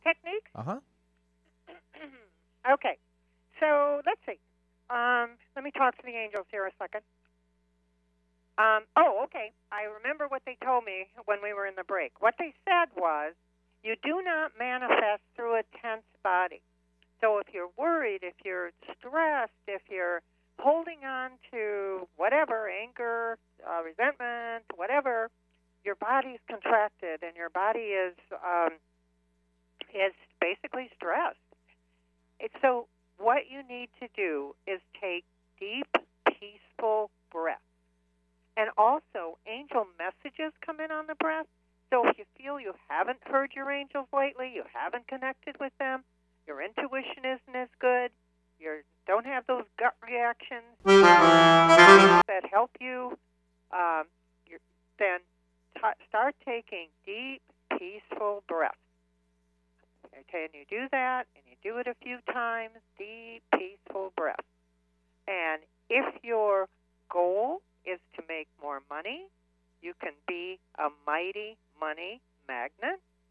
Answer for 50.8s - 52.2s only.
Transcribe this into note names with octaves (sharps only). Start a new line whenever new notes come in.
G3 G4
F3 F4
E3 E4
E4
F3 F4
G3 G4
G3 G4
F3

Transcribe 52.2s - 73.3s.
that help you, um, then t- start taking deep, peaceful breaths. And you do that, and you do it a few times, deep, peaceful breath. And if your goal is to make more money, you can be a mighty money magnet.